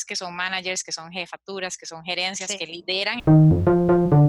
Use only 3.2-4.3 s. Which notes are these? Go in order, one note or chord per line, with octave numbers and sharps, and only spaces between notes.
D#3
F2
F3
F3
D3